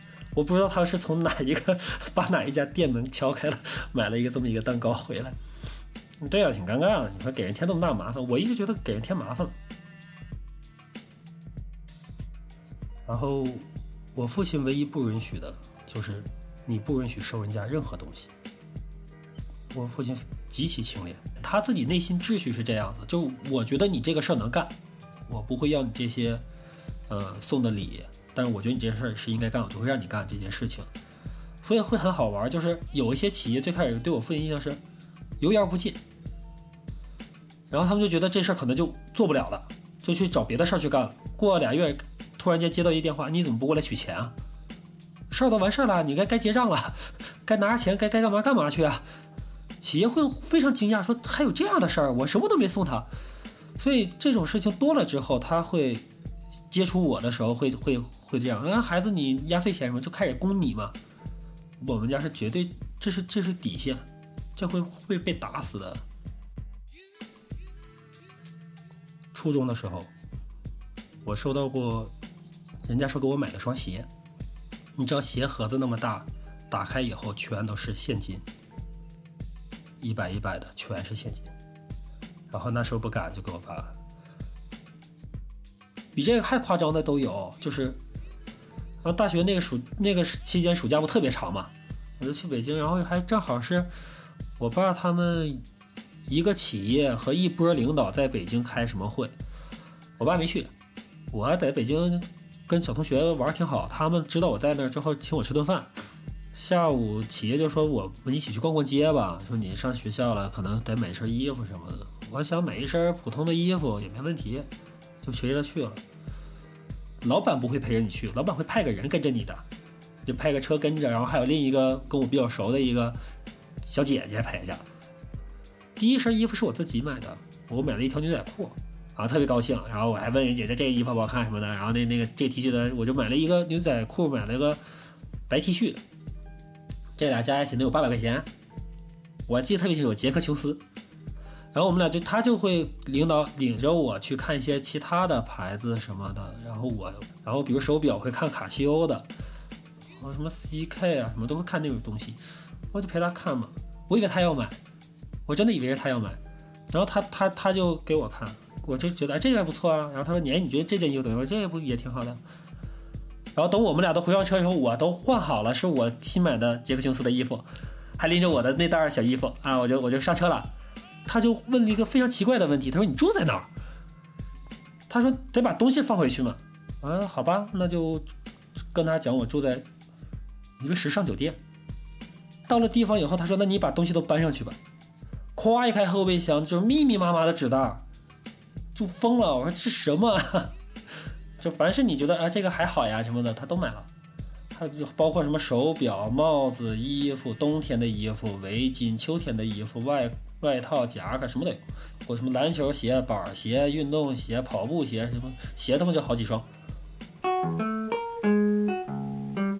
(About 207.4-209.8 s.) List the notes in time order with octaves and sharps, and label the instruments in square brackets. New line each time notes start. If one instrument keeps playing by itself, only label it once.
[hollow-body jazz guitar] F#4
E2
A3
A#4
G#3
F#4
C#2
G3